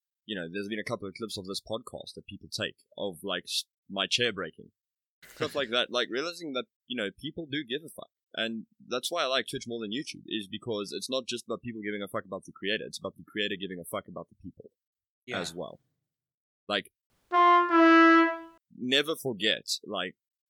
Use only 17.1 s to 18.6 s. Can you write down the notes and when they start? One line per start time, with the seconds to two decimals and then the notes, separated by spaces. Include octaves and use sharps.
17.33 F4
17.71 E4